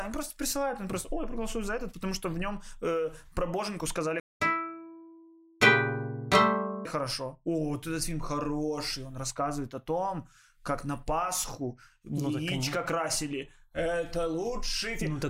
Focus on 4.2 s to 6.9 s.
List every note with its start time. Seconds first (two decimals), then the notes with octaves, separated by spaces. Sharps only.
4.41 E4
5.61 A#2 C#3 G4 B4 G5
6.32 G3 A3 C5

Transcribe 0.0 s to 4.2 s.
они просто присылают, они просто, ой, проголосую за этот, потому что в нем э, про Боженьку сказали